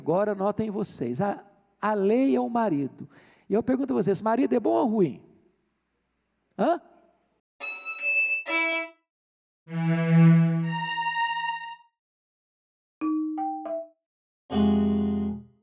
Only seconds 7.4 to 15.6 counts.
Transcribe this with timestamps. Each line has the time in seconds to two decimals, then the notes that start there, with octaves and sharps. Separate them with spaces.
7.61 E6
8.00 E7
8.46 E4 E5
9.66 E3
10.62 A#5
13.01 D#4
13.38 G5
13.66 E5
14.50 F2 C3 G#3 F#4 G#4 C#6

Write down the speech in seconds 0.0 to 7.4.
agora, notem vocês, a, a lei é o marido. E eu pergunto a vocês, marido é bom ou ruim? Hã?